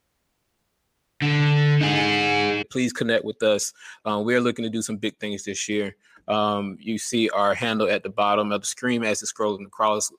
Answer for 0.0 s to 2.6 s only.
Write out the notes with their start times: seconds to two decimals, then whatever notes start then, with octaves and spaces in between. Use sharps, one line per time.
1.22 D3
1.81 D#4 G#4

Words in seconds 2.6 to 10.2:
Please connect with us. Um, we're looking to do some big things this year. Um, you see our handle at the bottom of the screen as it's scrolling across.